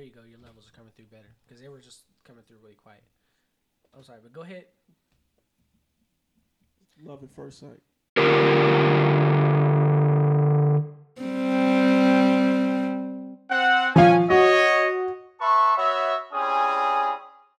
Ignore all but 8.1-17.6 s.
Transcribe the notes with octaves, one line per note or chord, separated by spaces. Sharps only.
D3 F4 G4 A#4
G3 C4
C4 F#5
F3 C#4 F5 G#5
F#4 C#5 D#5
B4 E5 A5 C6 C#6
B3 F#4 C#5 E5
G3 C4 C#4 E4 G#4 D#6